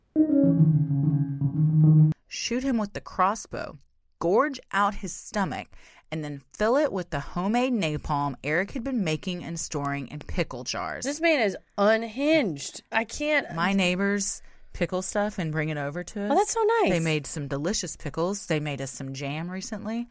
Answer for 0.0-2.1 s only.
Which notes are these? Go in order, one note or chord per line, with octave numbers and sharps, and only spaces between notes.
D#4
C#4
E3
D#3
C#3
C#3
D#3
C#3
C#3
D#3
D#3
D#3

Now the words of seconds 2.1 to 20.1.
shoot him with the crossbow, gorge out his stomach, and then fill it with the homemade napalm Eric had been making and storing in pickle jars. This man is unhinged. I can't. my neighbors pickle stuff and bring it over to us. Oh, that's so nice. They made some delicious pickles. They made us some jam recently.